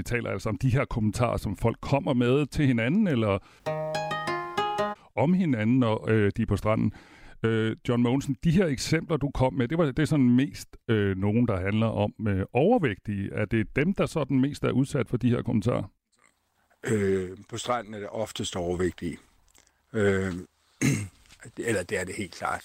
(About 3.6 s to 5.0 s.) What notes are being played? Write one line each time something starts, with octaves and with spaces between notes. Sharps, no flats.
D#3
G#5
D#5
F4
G#4
G#3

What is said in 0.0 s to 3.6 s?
taler altså om de her kommentarer, som folk kommer med til hinanden eller